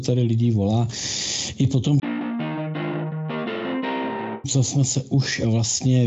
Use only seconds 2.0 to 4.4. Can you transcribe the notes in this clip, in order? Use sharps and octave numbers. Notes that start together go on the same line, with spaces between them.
A#3 D4
A#3
D#3 D#4
D#3
D#3 D4 F4
D#3
D#3
A#3 G4 A#4
A2 F4 A4
C4
C4 G4 A#4
A2
A2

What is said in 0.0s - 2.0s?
tady lidí volá. I potom,